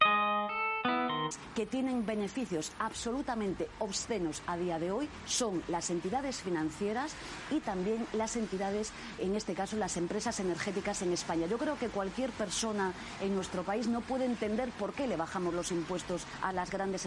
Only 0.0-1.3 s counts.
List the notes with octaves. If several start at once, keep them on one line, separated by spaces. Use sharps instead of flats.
G#3 D#5
A4
B3 E4
D#3 A#4 C6